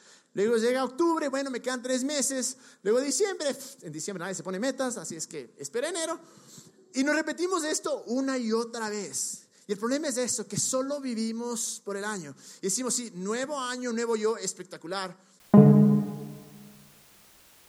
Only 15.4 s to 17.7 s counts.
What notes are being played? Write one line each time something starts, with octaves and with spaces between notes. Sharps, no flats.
D3 G#3